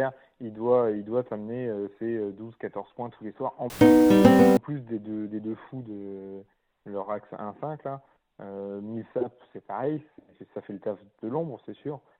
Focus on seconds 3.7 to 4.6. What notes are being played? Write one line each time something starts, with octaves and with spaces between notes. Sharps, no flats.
B3 D#4
G3
C4
B3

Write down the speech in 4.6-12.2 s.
plus des deux des deux fous de leur axe 1-5 là. Euh, Millsap c'est pareil, ça fait le taf de l'ombre c'est sûr,